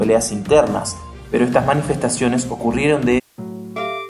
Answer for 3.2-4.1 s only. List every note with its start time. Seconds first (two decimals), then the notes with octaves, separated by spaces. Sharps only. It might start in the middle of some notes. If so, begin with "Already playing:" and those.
3.38 A2 F#3
3.76 G4 A4 E5 F5 D6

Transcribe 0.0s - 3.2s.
peleas internas, pero estas manifestaciones ocurrieron de